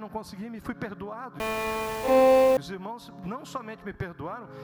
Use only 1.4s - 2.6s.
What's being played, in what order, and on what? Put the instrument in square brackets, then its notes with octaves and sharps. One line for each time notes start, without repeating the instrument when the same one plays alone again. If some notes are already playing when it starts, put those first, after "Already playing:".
Already playing: [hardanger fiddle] A3
C4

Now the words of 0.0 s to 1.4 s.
não consegui, me fui perdoado.